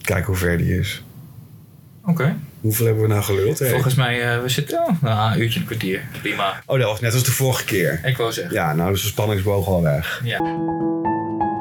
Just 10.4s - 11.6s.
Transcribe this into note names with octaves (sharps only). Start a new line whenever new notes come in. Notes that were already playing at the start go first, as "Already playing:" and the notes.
Already playing: E3 G#5
E3
G#5
E3
A2 A5
A2
G#5